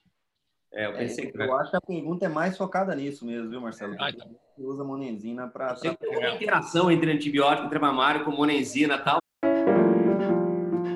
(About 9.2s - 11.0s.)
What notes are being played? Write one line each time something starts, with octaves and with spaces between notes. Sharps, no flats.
C#4 E4
G3 A#3
F3 A3
G3
G3
F3
F3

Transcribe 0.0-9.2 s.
É, eu pensei é, que. Eu acho que a pergunta é mais focada nisso mesmo, viu, Marcelo? Ah, então. Você usa monenzina para. Tem uma interação entre antibiótico intramamário com monenzina e tal.